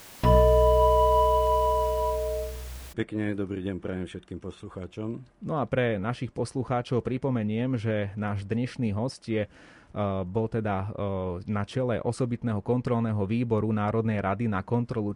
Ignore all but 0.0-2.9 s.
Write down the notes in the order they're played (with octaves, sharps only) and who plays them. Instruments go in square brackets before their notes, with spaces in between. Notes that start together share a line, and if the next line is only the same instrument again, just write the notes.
[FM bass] B1 [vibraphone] A4 D#5 [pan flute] B5